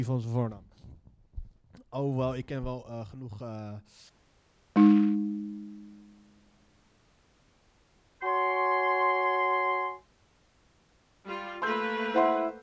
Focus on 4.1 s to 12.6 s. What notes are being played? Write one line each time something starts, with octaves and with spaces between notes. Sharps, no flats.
G#3 D#4
F#4 C#5 G#5 C6
G3 F4
A3 A#3 B4 C6 E6 G6
E4 C5 F#5 C6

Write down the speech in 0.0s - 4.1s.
van zijn voornaam. Oh, wel, ik ken wel eh, genoeg